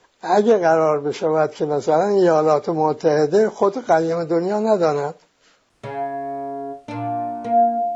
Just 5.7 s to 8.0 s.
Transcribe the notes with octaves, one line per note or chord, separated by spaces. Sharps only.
C#3
A#2 D4
A#3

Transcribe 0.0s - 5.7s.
اگه قرار بشود که مثلا ایالات متحده خود قیم دنیا نداند